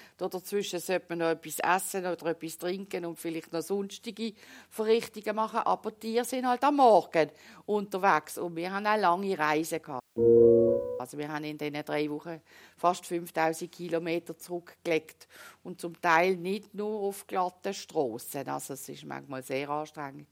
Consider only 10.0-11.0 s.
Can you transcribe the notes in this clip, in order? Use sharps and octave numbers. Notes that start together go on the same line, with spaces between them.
A#2 A#4
B4
C#5
C#5
B4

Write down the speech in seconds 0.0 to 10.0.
Da dazwischen sollte man noch etwas essen oder etwas trinken und vielleicht noch sonstige Verrichtungen machen. Aber die Tiere sind halt am Morgen unterwegs. Und wir haben auch lange Reisen gehabt.